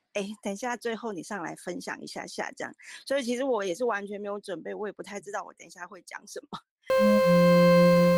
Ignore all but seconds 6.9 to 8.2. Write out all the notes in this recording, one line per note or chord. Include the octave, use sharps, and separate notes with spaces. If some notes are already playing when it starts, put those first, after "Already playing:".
Already playing: C5
G#3
F3